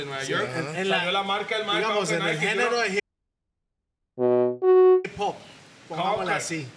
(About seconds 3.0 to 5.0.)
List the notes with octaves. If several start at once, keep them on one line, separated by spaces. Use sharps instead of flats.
B2
F#4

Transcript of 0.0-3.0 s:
de Nueva York, en- en salió la- la, marca del Mike Digamos, en el género yo- de